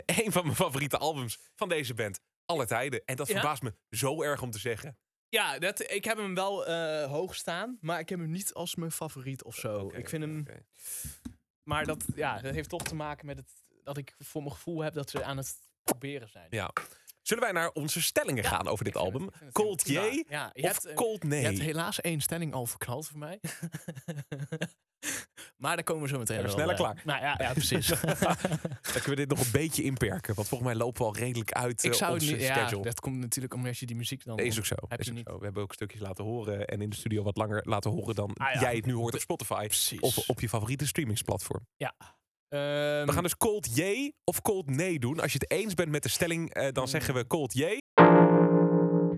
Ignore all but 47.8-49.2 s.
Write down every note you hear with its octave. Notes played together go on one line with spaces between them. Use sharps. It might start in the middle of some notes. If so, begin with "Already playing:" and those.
E3 F3 D4 G#4 A#4 C5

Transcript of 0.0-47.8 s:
een van mijn favoriete albums van deze band. Alle tijden. En dat Ja? verbaast me zo erg om te zeggen. Ja, dat, ik heb hem wel eh, hoog staan, maar ik heb hem niet als mijn favoriet of zo. Ik vind hem, maar dat, ja, dat heeft toch te maken met het, dat ik voor mijn gevoel heb dat ze aan het proberen zijn. Ja. Zullen wij naar onze stellingen gaan over dit album? Cold. J Ja, je of hebt, Cold Nee? Je hebt helaas één stelling al verknald voor mij. maar daar komen we zo meteen Ja, wel, sneller eh, klaar. Nou ja, ja precies. Dan kunnen we dit nog een beetje inperken. Want volgens mij lopen we al redelijk uit ik eh, zou het onze niet, ja, schedule. dat komt natuurlijk omdat je die muziek dan... Is ook zo. Heb is je ook niet. zo. We hebben ook stukjes laten horen en in de studio wat langer laten horen dan Ah, ja. jij het nu hoort op Spotify. Precies. Of op je favoriete streamingsplatform. Ehm, We gaan dus cold J of cold nee doen. Als je het eens bent met de stelling, eh, dan Mm. zeggen we cold J.